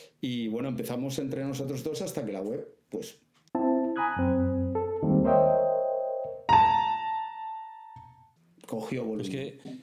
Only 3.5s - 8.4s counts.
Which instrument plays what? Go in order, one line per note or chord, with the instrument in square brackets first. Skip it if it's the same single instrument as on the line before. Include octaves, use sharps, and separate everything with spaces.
[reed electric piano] C4 E4 A5
G#5 A#5 B5 D#6 F#6 G#6
F#2 C4
A4
D#2 D#3 G3 G#3 A#3 C4
A#4 C5 C#5 D#5 E5 G5
[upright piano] A5 A#5